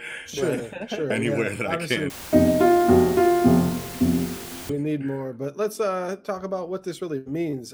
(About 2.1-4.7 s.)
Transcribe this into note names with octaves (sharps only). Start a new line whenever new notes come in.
F1 F2 C3 D#4
F4
F1 F2 C3 F#4
F4
F1 F2 C3
F1 F2 C3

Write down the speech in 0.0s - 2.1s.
Sure, sure. Anywhere yeah. that I can.